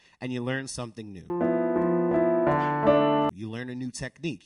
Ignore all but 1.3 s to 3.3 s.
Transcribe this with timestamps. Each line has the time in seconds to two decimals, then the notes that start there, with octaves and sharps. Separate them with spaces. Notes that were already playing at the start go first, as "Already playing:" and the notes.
Already playing: F3
1.41 B3 E4
1.76 F3
2.11 B3 E4
2.47 D3
2.83 A3 D4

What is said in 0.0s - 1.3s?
and you learn something new.